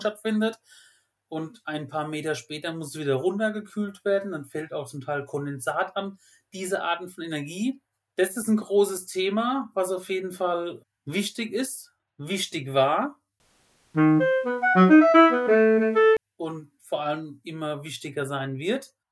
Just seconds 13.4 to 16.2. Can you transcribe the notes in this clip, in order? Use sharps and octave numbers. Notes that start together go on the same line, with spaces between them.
D#3
C5
B3
F#5
F#3
D#4
E5
E4
B3
A3
A3
A4